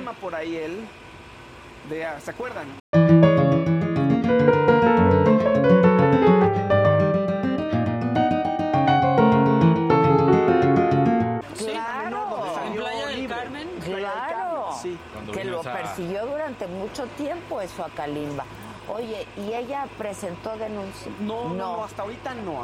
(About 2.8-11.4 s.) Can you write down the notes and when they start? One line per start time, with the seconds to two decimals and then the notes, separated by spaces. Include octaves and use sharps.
2.93 E3 D5
3.09 E3
3.23 G#3 C#5
3.37 C#3
3.52 E3
3.66 E3
3.81 G#3
3.96 C#3
4.10 A#3
4.24 A#3 B4
4.39 D3
4.48 A#4
4.53 D3
4.68 A#3 A#4
4.82 A#3 A4
4.97 F#2
5.06 B4
5.11 D3
5.26 A3 C5
5.40 A3
5.46 C#5
5.55 C#3
5.64 B4
5.69 F#3
5.83 F#3 A4
5.99 C#3 A4
6.12 C4
6.22 F#3 G#4
6.41 G#2 G4
6.56 G3
6.70 G#2 D5
6.85 D#3 D5
7.00 G3
7.14 G3
7.28 G3
7.43 C4
7.58 D#4
7.73 A#2
7.86 A#2
8.01 B3
8.15 D#4 F#5
8.31 D#4
8.45 D#4 G5
8.59 D#4
8.73 C#3 G5
8.87 C#3 F#5
9.02 C#3 C5
9.18 A3 A#4
9.32 C#3
9.46 A3
9.61 E3
9.76 E3
9.90 C#3 A4
10.04 C#3
10.09 G#4
10.18 C#3
10.28 G#3 F#4
10.47 C4 F4
10.62 C#3
10.76 G#3 F4
10.91 C#3
11.05 A#3
11.20 A#2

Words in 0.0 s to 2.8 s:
tema por ahí él. De, ¿Se acuerdan?